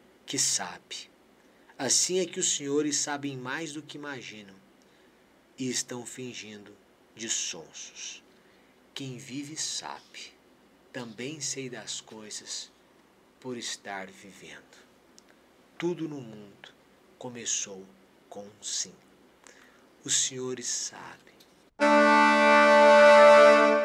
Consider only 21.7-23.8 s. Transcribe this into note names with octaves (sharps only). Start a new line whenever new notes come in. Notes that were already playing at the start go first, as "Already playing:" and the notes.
A3 D4